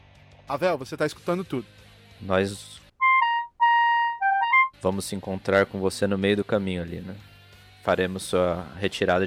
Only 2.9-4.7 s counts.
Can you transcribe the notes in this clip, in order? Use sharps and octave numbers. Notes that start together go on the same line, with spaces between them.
C6
A#5
A#5
G5
G5
A#5
C6